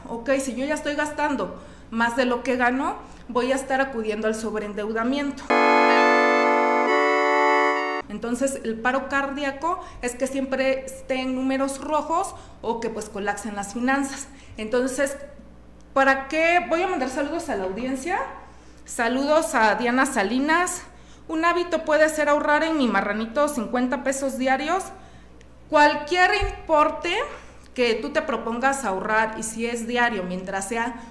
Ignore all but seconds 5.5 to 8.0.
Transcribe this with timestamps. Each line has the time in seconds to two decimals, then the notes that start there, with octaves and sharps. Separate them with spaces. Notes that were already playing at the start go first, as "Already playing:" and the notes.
Already playing: B3 D4 F4 A4 G#5
5.89 A#5
5.96 A5
6.86 D4 F#4 A4 B5
7.75 A#5